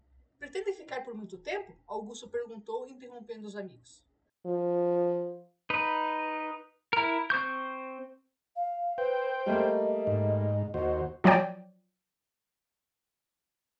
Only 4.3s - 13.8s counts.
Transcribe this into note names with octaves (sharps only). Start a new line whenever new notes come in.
F3
D#4 B4
E4 A#4
C4 C5 C#6 G6
F5
B4 C5 G5
G3 A3 A#3 D#5
G#2
D#2 F#4 C5 D#5
F3 F#3 C#5 D5 G5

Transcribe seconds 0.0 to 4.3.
Pretende ficar por muito tempo? Augusto perguntou, interrompendo os amigos.